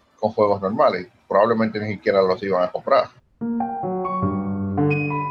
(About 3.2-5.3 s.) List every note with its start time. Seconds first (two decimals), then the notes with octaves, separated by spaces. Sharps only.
3.41 A#3
3.60 G5
3.83 F#3
4.05 C#6
4.22 G2
4.77 D3
4.90 D#7
5.10 B5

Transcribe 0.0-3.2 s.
juegos normales. Probablemente ni siquiera los iban a comprar.